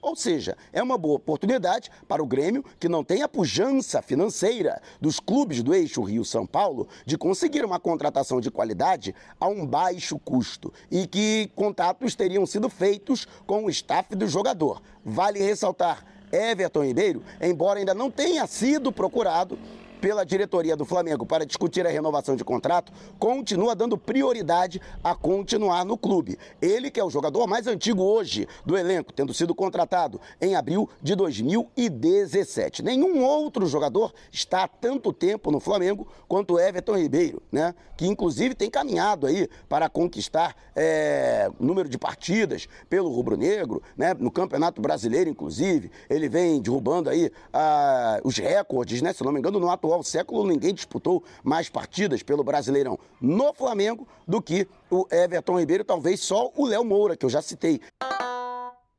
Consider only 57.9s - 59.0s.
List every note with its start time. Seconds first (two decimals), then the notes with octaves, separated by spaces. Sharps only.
58.01 C4
58.11 G4
58.20 B3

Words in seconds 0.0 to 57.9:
Ou seja, é uma boa oportunidade para o Grêmio, que não tem a pujança financeira dos clubes do eixo Rio-São Paulo, de conseguir uma contratação de qualidade a um baixo custo e que contatos teriam sido feitos com o staff do jogador. Vale ressaltar Everton Ribeiro, embora ainda não tenha sido procurado, pela diretoria do Flamengo para discutir a renovação de contrato, continua dando prioridade a continuar no clube. Ele, que é o jogador mais antigo hoje do elenco, tendo sido contratado em abril de 2017. Nenhum outro jogador está há tanto tempo no Flamengo quanto Everton Ribeiro, né? Que inclusive tem caminhado aí para conquistar é, número de partidas pelo rubro-negro, né? No Campeonato Brasileiro, inclusive, ele vem derrubando aí ah, os recordes, né? Se não me engano, no atual atual século, ninguém disputou mais partidas pelo Brasileirão no Flamengo do que o Everton Ribeiro, talvez só o Léo Moura, que eu já citei,